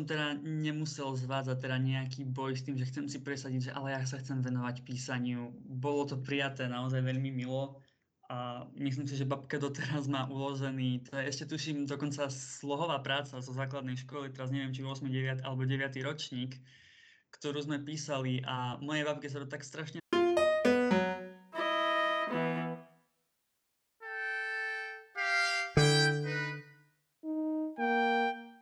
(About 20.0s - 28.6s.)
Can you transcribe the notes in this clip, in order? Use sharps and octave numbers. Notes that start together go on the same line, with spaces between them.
F4
D#5
B3
F#3
E4 D#5
E3 B3
A4 G5
G4 F5
D3 E4 G5
D#4 B4
D#4
A#3 G5